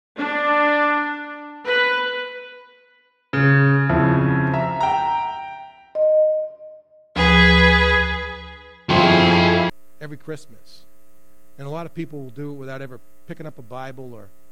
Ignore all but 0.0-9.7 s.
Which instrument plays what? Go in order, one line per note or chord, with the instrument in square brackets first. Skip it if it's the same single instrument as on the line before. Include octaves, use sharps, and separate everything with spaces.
[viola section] D4
B4
[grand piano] C#3
F2 C#3 F3 E4
E5 A#5
G5 A#5
[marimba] D#5
[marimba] D2 F3 [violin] G#4 B4
[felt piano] F2 F3 C6 [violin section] E4 G#4 F5 [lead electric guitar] A4 G5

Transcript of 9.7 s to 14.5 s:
every Christmas. And a lot of people will do it without ever picking up a Bible or